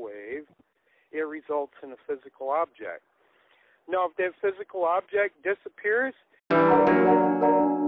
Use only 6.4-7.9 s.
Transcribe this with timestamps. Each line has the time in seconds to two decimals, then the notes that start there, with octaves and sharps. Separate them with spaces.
6.50 E3 G3 D4
6.68 A#4 D5 F#5 A#5
6.87 F#3 A#3 D4
7.05 A#4 D5 F#5 A#5
7.24 D4
7.41 A#4 D5 F#5 A#5
7.59 D4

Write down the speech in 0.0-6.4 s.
wave, it results in a physical object. Now, if that physical object disappears,